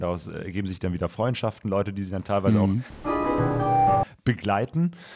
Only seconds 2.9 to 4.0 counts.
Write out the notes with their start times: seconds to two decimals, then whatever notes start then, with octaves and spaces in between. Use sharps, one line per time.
3.04 D4 E4 F4 G#4 D#5 B5
3.24 C4 E4 G#4 B4 C5
3.37 D#1 B2 G#6
3.59 D5 G5
3.87 G#1 G#3 D5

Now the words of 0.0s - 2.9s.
Daraus ergeben sich dann wieder Freundschaften, Leute, die sie dann teilweise auch